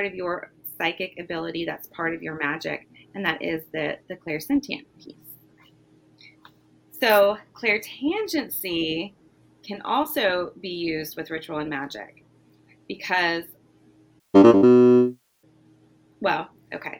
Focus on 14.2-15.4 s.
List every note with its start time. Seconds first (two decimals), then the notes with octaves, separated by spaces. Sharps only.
14.34 G2
14.44 A#2
14.53 G2
14.62 B2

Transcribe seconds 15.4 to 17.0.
well okay